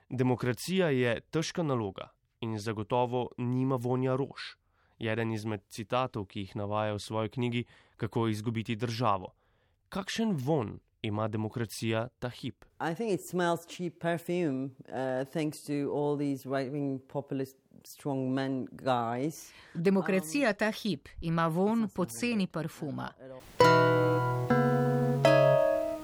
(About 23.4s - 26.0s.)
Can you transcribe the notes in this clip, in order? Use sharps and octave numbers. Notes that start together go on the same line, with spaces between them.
B2 E3 D#4 E4 F#4 B4 B5 F6
C#3 A#3 B3
D#4 C#5 E5 G#5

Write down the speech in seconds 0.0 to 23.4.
Demokracija je težka naloga in zagotovo nima vonja rož. Je eden izmed citatov, ki jih navaja v svoji knjigi Kako izgubiti državo. Kakšen von ima demokracija ta hip? Perfume, uh, Demokracija ta hip ima von poceni parfuma,